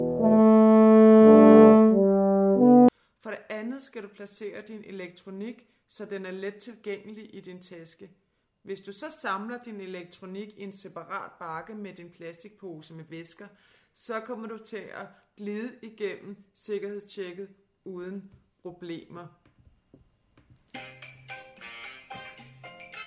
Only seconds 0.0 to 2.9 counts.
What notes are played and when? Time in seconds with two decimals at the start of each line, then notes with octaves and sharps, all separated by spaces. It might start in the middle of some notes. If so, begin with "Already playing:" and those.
Already playing: E2 B2
0.21 A3
1.22 G2 D3
1.90 G3
2.57 D3 B3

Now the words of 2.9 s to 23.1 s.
For det andet skal du placere din elektronik, så den er let tilgængelig i din taske. Hvis du så samler din elektronik i en separat bakke med din plastikpose med væsker, så kommer du til at glide igennem sikkerhedstjekket uden problemer.